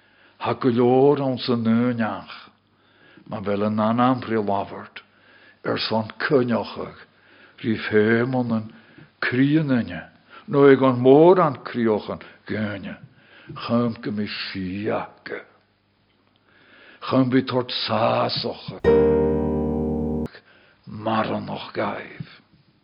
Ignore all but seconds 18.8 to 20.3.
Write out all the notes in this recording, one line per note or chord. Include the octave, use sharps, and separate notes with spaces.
D#2 D3 G3 A#3 A#4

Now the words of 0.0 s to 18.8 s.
Ha gylor an sy'n nuoach. Ma fel yn anam pri lafart. Er son cyniochag. Rif hem on yn cryn yna. No ag an môr an criochan gynne. Chym gymi siaga. Chym bi tort